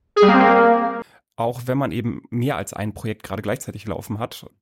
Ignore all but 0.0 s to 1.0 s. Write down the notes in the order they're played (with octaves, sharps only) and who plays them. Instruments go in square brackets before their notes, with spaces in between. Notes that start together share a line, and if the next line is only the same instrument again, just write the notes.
[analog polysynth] G#4
G3
A#3
C4
A#3